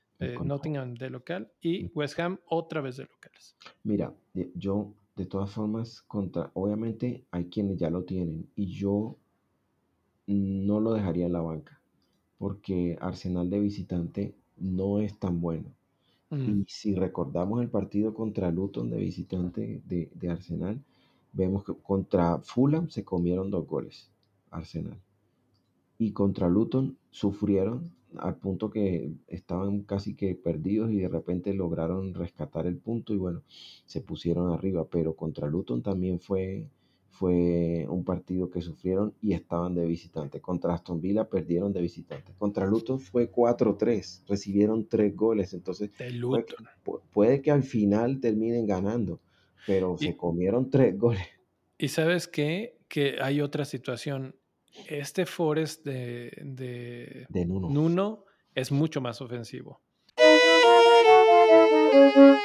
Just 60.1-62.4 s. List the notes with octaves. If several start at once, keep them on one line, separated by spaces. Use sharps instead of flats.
D#4 B4 D#5
E4 E5
F4 A#4 F5
F4 F5
F#4 A4 F#5
F4 F5
E4 E5
D#4 D#5
C5
C#4 G#4 C#5
C#4 C#5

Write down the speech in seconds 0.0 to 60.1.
eh, Nottingham de local y West Ham otra vez de locales. Mira, yo de todas formas, contra, obviamente hay quienes ya lo tienen y yo no lo dejaría en la banca porque Arsenal de visitante no es tan bueno. Mm. Y si recordamos el partido contra Luton de visitante de, de Arsenal, Vemos que contra Fulham se comieron dos goles, Arsenal. Y contra Luton sufrieron al punto que estaban casi que perdidos y de repente lograron rescatar el punto y bueno, se pusieron arriba. Pero contra Luton también fue, fue un partido que sufrieron y estaban de visitante. Contra Aston Villa perdieron de visitante. Contra Luton fue 4-3, recibieron tres goles. Entonces, puede, puede, que al final terminen ganando pero se comieron tres goles. Y sabes qué? Que hay otra situación. Este Forest de, de, Nuno. es mucho más ofensivo.